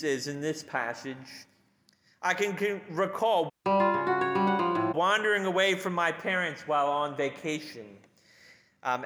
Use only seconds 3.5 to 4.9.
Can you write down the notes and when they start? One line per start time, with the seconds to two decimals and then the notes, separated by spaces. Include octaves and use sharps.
3.66 G3
3.80 F4
3.94 C#3
4.07 F#4
4.21 C#5
4.35 G3
4.47 F#5
4.59 F3
4.75 A2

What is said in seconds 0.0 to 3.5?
is in this passage, I can recall